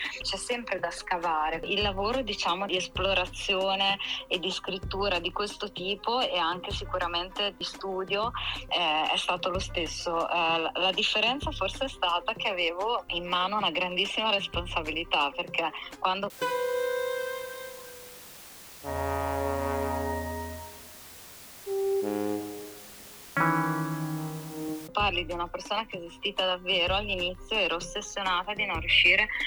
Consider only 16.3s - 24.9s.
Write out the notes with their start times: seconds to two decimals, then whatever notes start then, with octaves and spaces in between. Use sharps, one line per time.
16.42 B4 C5
18.85 E2 C#3 D#5 A#5
21.67 G4
22.02 G#2
23.37 D#3 E3 C#4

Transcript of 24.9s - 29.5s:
parli di una persona che è esistita davvero all'inizio ero ossessionata di non riuscire